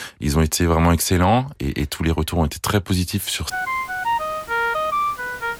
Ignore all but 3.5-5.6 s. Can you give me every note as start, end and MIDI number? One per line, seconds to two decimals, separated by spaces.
3.52 3.66 78
3.67 3.83 84
3.89 4.02 78
4.05 4.19 82
4.20 4.40 75
4.49 4.74 70
4.74 4.90 75
4.92 5.11 86
5.18 5.35 71
5.41 5.51 70